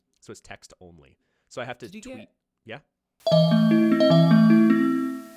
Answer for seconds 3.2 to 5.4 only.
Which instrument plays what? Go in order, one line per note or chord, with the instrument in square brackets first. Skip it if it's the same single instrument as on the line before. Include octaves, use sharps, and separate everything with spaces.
[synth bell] E5
E3 D#5
A3
E4
C4
D#5
E3 E5
A3
E4
C4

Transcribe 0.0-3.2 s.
so it's text only. So I have to tweet. get? Yeah.